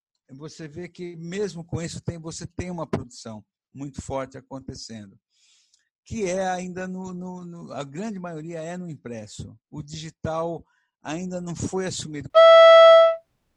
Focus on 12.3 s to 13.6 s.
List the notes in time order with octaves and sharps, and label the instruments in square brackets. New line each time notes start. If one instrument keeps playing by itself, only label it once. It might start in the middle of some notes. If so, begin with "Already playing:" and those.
[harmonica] E5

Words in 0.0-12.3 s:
você vê que mesmo com isso tem, você tem uma produção muito forte acontecendo, que é ainda no, no, no a grande maioria é no impresso. O digital ainda não foi assumido.